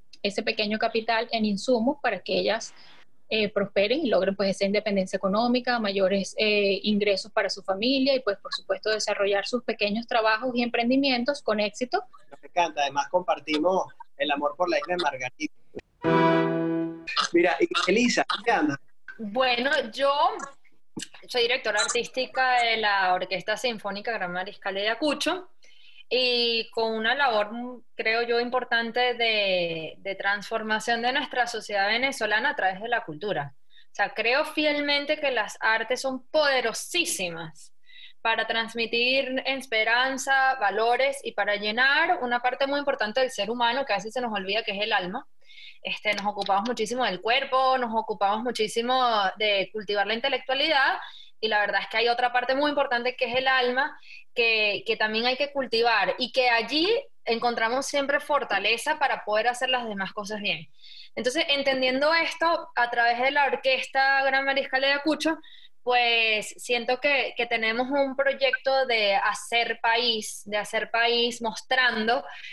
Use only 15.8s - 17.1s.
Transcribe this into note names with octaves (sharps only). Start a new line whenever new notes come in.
E3 F#3 B3 E4 G4 B4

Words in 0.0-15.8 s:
ese pequeño capital en insumos para que ellas eh, prosperen y logren pues esa independencia económica, mayores eh, ingresos para su familia y pues por supuesto desarrollar sus pequeños trabajos y emprendimientos con éxito. Me encanta, además compartimos el amor por la isla de Margarita.